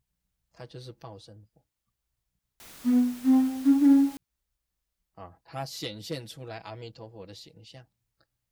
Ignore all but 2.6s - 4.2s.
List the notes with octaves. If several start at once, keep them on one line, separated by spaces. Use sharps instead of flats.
B3
C4
C#4
D4
C#4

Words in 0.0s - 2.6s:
他就是报身佛。